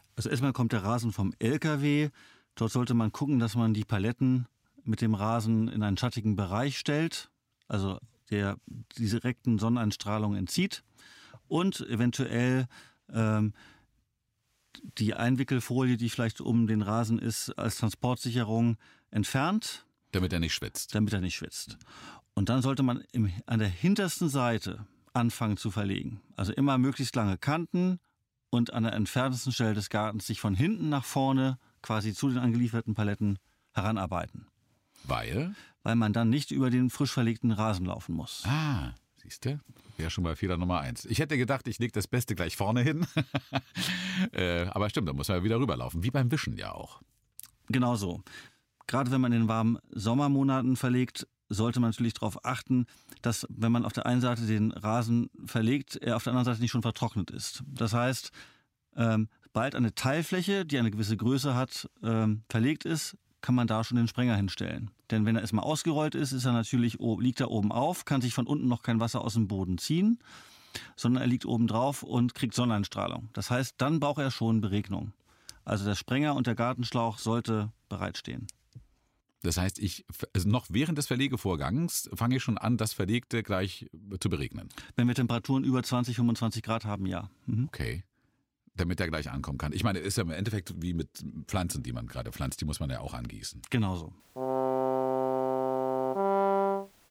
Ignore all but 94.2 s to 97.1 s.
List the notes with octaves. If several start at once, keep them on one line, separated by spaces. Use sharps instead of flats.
C3
G3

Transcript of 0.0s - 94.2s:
Also erstmal kommt der Rasen vom LKW. Dort sollte man gucken, dass man die Paletten mit dem Rasen in einen schattigen Bereich stellt, also der die direkten Sonneneinstrahlung entzieht und eventuell ähm, die Einwickelfolie, die vielleicht um den Rasen ist, als Transportsicherung entfernt damit er nicht schwitzt. Damit er nicht schwitzt. Und dann sollte man im, an der hintersten Seite anfangen zu verlegen. Also immer möglichst lange Kanten und an der entferntesten Stelle des Gartens sich von hinten nach vorne quasi zu den angelieferten Paletten heranarbeiten. Weil? Weil man dann nicht über den frisch verlegten Rasen laufen muss. Ah, siehst du? Wäre schon mal Fehler Nummer eins. Ich hätte gedacht, ich lege das Beste gleich vorne hin. äh, aber stimmt, da muss man ja wieder rüberlaufen. Wie beim Wischen ja auch. Genau so. Gerade wenn man in den warmen Sommermonaten verlegt, sollte man natürlich darauf achten, dass wenn man auf der einen Seite den Rasen verlegt, er auf der anderen Seite nicht schon vertrocknet ist. Das heißt, ähm, bald eine Teilfläche, die eine gewisse Größe hat, ähm, verlegt ist, kann man da schon den Sprenger hinstellen. Denn wenn er erstmal ausgerollt ist, ist er natürlich, liegt er oben auf, kann sich von unten noch kein Wasser aus dem Boden ziehen, sondern er liegt oben drauf und kriegt Sonneneinstrahlung. Das heißt, dann braucht er schon Beregnung. Also der Sprenger und der Gartenschlauch sollte bereitstehen. Das heißt, ich also noch während des Verlegevorgangs fange ich schon an, das Verlegte gleich zu beregnen. Wenn wir Temperaturen über 20, 25 Grad haben, ja. Mhm. Okay. Damit er gleich ankommen kann. Ich meine, ist ja im Endeffekt wie mit Pflanzen, die man gerade pflanzt, die muss man ja auch angießen. Genauso.